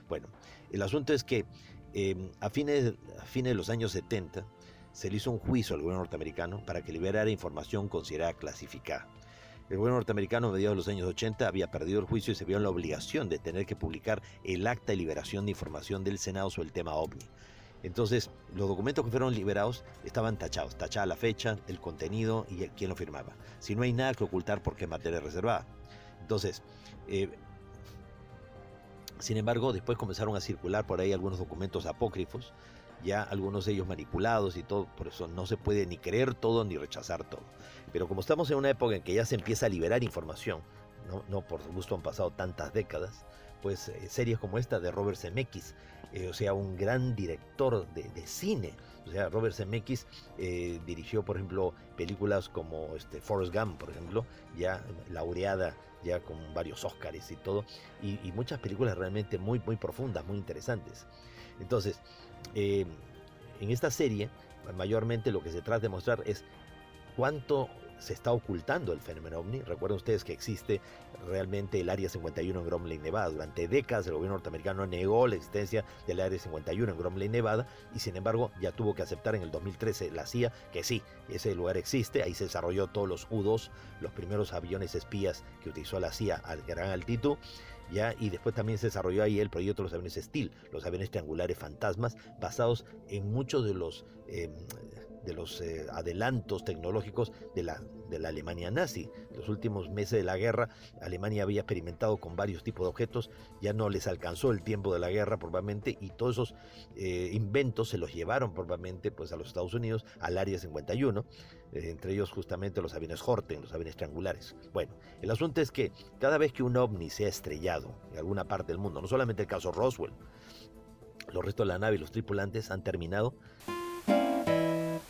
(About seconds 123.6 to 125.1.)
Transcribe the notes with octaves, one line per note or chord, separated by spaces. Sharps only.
F4
A#3 C4 C#4 E4 D5 F5
E3 E4 D5 D#5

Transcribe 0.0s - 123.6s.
Bueno, el asunto es que em, a, fines, a fines de los años 70 se le hizo un juicio al gobierno norteamericano para que liberara información considerada clasificada. El gobierno norteamericano a mediados de los años 80 había perdido el juicio y se vio en la obligación de tener que publicar el acta de liberación de información del Senado sobre el tema OVNI. Entonces, los documentos que fueron liberados estaban tachados, tachada la fecha, el contenido y quién lo firmaba. Si no hay nada que ocultar porque es materia reservada. Entonces, eh, sin embargo, después comenzaron a circular por ahí algunos documentos apócrifos, ya algunos de ellos manipulados y todo, por eso no se puede ni creer todo ni rechazar todo. Pero como estamos en una época en que ya se empieza a liberar información, no, no por gusto han pasado tantas décadas, pues series como esta de Robert Zemeckis, eh, o sea, un gran director de, cine. O sea, Robert Zemeckis eh, dirigió, por ejemplo, películas como este, Forrest Gump, por ejemplo, ya laureada ya con varios Oscars y todo, y, muchas películas realmente muy, muy profundas, muy interesantes. Entonces, en esta serie, mayormente lo que se trata de mostrar es cuánto se está ocultando el fenómeno ovni. Recuerden ustedes que existe realmente el Área 51 en Gromley, Nevada. Durante décadas el gobierno norteamericano negó la existencia del Área 51 en Gromley, Nevada, y sin embargo ya tuvo que aceptar en el 2013 la CIA que sí, ese lugar existe, ahí se desarrolló todos los U-2, los primeros aviones espías que utilizó la CIA a gran altitud. ¿Ya? y después también se desarrolló ahí el proyecto de los aviones Steel, los aviones triangulares fantasmas, basados en muchos de los em, de los eh, adelantos tecnológicos de la, de la Alemania nazi. En los últimos meses de la guerra, Alemania había experimentado con varios tipos de objetos, ya no les alcanzó el tiempo de la guerra probablemente, y todos esos eh, inventos se los llevaron probablemente pues, a los Estados Unidos, al Área 51, eh, entre ellos justamente los aviones Horten, los aviones triangulares. Bueno, el asunto es que cada vez que un ovni se ha estrellado en alguna parte del mundo, no solamente el caso Roswell, los restos de la nave y los tripulantes han terminado